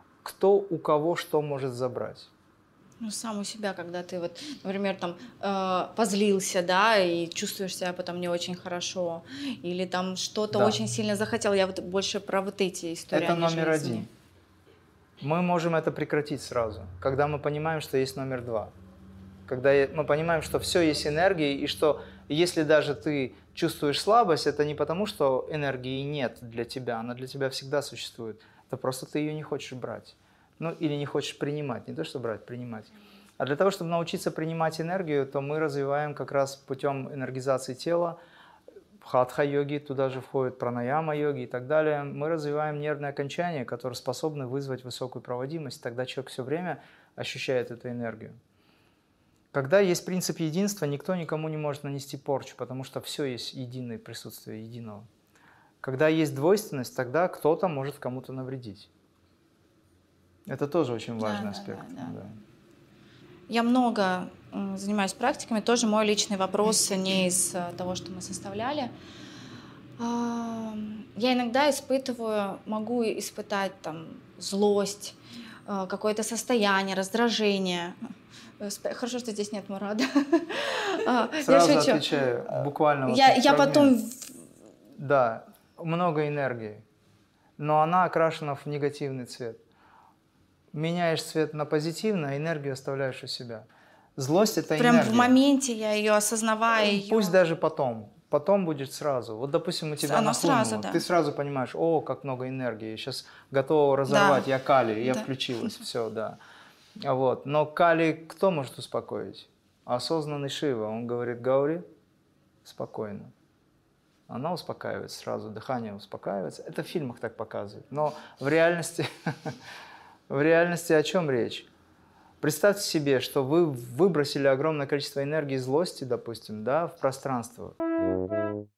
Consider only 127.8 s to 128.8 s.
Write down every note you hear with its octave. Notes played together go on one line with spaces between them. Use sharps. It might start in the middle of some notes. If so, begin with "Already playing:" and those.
Already playing: E4
F#2
G#2 E4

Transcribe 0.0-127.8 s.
Кто у кого что может забрать. Ну, сам у себя, когда ты вот, например, там э, позлился, да, и чувствуешь себя потом не очень хорошо, или там что-то да. очень сильно захотел. Я вот больше про вот эти истории. Это номер один. Мы можем это прекратить сразу, когда мы понимаем, что есть номер два когда мы понимаем, что все есть энергия, и что если даже ты чувствуешь слабость, это не потому, что энергии нет для тебя, она для тебя всегда существует. Это просто ты ее не хочешь брать. Ну, или не хочешь принимать, не то, что брать, принимать. А для того, чтобы научиться принимать энергию, то мы развиваем как раз путем энергизации тела хатха-йоги туда же входит пранаяма-йоги и так далее. Мы развиваем нервные окончания, которые способны вызвать высокую проводимость. Тогда человек все время ощущает эту энергию. Когда есть принцип единства, никто никому не может нанести порчу, потому что все есть единое присутствие единого. Когда есть двойственность, тогда кто-то может кому-то навредить. Это тоже очень важный да, аспект. Да, да, да. Я много занимаюсь практиками, тоже мой личный вопрос не из э, того, что мы составляли. А, я иногда испытываю, могу испытать там злость, э, какое-то состояние, раздражение. Хорошо, что здесь нет Мурада. А, Сразу я шучу. отвечаю, буквально. Вот я, я потом... Да, много энергии, но она окрашена в негативный цвет. Меняешь цвет на позитивный, а энергию оставляешь у себя. Злость это Прям энергия. в моменте я ее осознавая. Ее... Ну, пусть даже потом. Потом будет сразу. Вот, допустим, у тебя Она нахлынуло. Сразу, да. Ты сразу понимаешь, о, как много энергии. Сейчас готова разорвать. Да. Я кали, я да. включилась. Все, да. Вот. Но Кали кто может успокоить? Осознанный Шива. Он говорит, Гаури, спокойно. Она успокаивается сразу, дыхание успокаивается. Это в фильмах так показывают. Но в реальности, в реальности о чем речь? Представьте себе, что вы выбросили огромное количество энергии злости, допустим, да, в пространство.